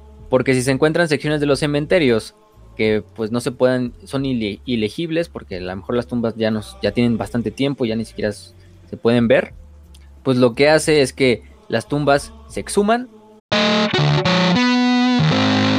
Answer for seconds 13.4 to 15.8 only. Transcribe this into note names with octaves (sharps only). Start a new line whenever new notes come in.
A3 D#5
D3 F#4
F3 C#5
B3
D#2
G#2 C4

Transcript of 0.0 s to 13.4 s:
porque si se encuentran secciones de los cementerios que pues no se puedan, son ilegibles, porque a lo mejor las tumbas ya, nos, ya tienen bastante tiempo, ya ni siquiera se pueden ver, pues lo que hace es que las tumbas se exhuman